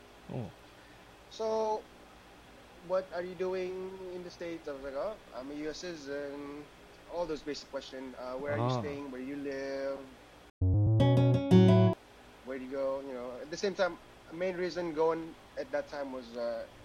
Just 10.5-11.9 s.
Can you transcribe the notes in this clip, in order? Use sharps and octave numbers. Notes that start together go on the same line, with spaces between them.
F#2
G#2
A2
B2 C#4
C#4
C#4
A2 F#3
E4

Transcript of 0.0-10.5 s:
Oh. so what are you doing in the states I was like oh I'm a US citizen all those basic questions uh, where are you Ah. staying where do you live